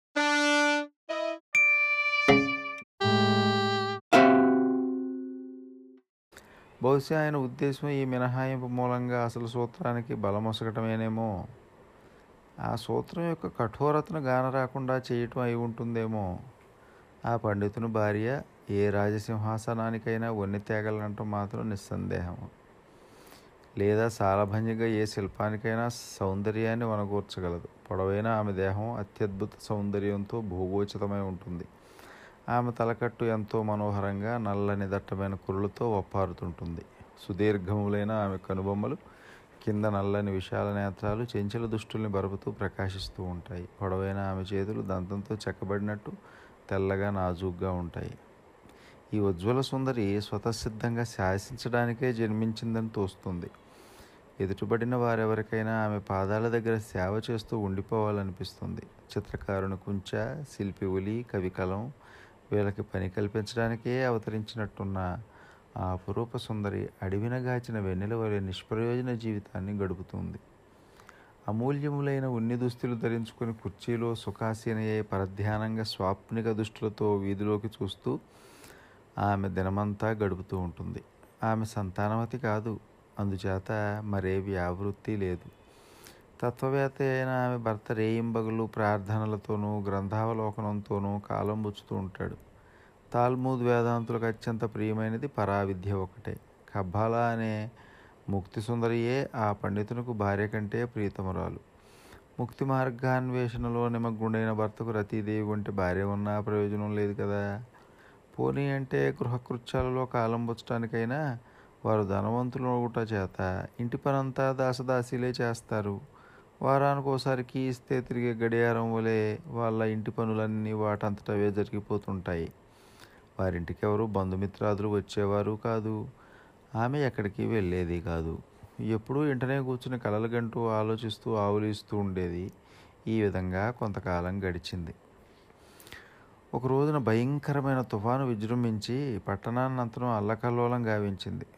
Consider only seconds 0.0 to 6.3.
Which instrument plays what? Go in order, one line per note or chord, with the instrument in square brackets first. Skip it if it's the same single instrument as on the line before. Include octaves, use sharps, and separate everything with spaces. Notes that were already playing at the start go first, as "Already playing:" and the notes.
[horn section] D4
E4 D#5
[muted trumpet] D5 [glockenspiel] D7
[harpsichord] C#3
[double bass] A2 G#3 [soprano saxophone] G4
[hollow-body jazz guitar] C4 F#4 G4 E5 F5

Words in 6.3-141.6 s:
బహుశా ఆయన ఉద్దేశం ఈ మినహాయింపు మూలంగా అసలు సూత్రానికి బలమొసగటమేనేమో. ఆ సూత్రం యొక్క కఠోరతను గాన రాకుండా చేయటం అయి ఉంటుందేమో. ఆ పండితుని భార్య ఏ రాజసింహాసనానికైనా వన్ని తేగలనంటం మాత్రం నిస్సందేహం లేదా సాలభంజంగా ఏ శిల్పానికైనా సౌందర్యాన్ని వనగూర్చగలదు. పొడవైన ఆమె దేహం అత్యద్భుత సౌందర్యంతో భూగోచితమై ఉంటుంది. ఆమె తలకట్టు ఎంతో మనోహరంగా నల్లని దట్టమైన కురులతో ఒప్పారుతుంటుంది సుదీర్ఘములైన ఆమె కనుబొమ్మలు కింద నల్లని విశాల నేత్రాలు చెంచల దుష్టుల్ని బరుపుతూ ప్రకాశిస్తూ ఉంటాయి. పొడవైన ఆమె చేతులు దంతంతో చెక్కబడినట్టు తెల్లగా నాజూగ్గా ఉంటాయి. ఈ ఉజ్వల సుందరి స్వతసిద్ధంగా శాసించడానికే జన్మించిందని తోస్తుంది. ఎదుటబడిన వారెవరికైనా ఆమె పాదాల దగ్గర సేవ చేస్తూ ఉండిపోవాలనిపిస్తుంది. చిత్రకారుని కుంచ శిల్పి ఉలి కవికలం వీళ్ళకి పని కల్పించడానికే అవతరించినట్టున్న ఆ అపురూప సుందరి అడివిన గాచిన వెన్నెల వలె నిష్ప్రయోజన జీవితాన్ని గడుపుతుంది. అమూల్యములైన ఉన్ని దుస్తులు ధరించుకుని కుర్చీలో సుఖాసీనయ్యే పరధ్యానంగా స్వాప్నిక దుష్టులతో వీధిలోకి చూస్తూ ఆమె దినమంతా గడుపుతూ ఉంటుంది. ఆమె సంతానవతి కాదు. అందుచేత మరే వ్యావృత్తి లేదు. తత్వవేత్త అయిన ఆమె భర్త రేయింబగులు ప్రార్థనలతోనూ గ్రంథావలోకనంతోనూ కాలం బుచ్చుతూ ఉంటాడు. తాల్మూద్ వేదాంతులకు అత్యంత ప్రియమైనది పరావిద్య ఒకటే. కబ్బాలా అనే ముక్తి సుందరియే ఆ పండితునకు భార్య కంటే ప్రీతమురాలు. ముక్తి మార్గాన్వేషణలో నిమగ్గుండైన భర్తకు రతీదేవి వంటి భార్య ఉన్నా ప్రయోజనం లేదు కదా. పోనీ అంటే గృహకృత్యాలలో కాలం పుచ్చటానికైనా వారు ధనవంతులు ఒకట చేత ఇంటి పనంతా దాసదాసీలే చేస్తారు. వారానికి ఒకసారి కీ ఇస్తే తిరిగే గడియారం వలె వాళ్ళ ఇంటి పనులన్నీ వాటంతటవే జరిగిపోతుంటాయి. వారింటికి ఎవరు బంధుమిత్రాదులు వచ్చేవారు కాదు. ఆమె ఎక్కడికి వెళ్ళేది కాదు. ఎప్పుడూ ఇంటనే కూర్చుని కలలుగంటూ ఆలోచిస్తూ ఆవులిస్తూ ఉండేది. ఈ విధంగా కొంతకాలం గడిచింది. ఒక రోజున భయంకరమైన తుఫాను విజృంభించి పట్టణాన్నంతరం అల్లకల్లోలం గావించింది.